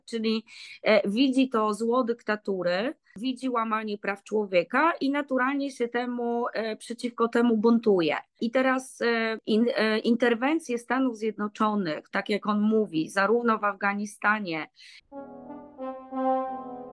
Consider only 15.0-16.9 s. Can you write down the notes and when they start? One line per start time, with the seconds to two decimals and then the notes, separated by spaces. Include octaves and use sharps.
15.12 E2 B2 G#3 B3 C#4
15.46 D4
15.79 C4
16.12 C4
16.46 E2 B2 G#3 B3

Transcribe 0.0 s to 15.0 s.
Czyli widzi to zło dyktatury, widzi łamanie praw człowieka i naturalnie się temu przeciwko temu buntuje. I teraz in, interwencje Stanów Zjednoczonych, tak jak on mówi, zarówno w Afganistanie,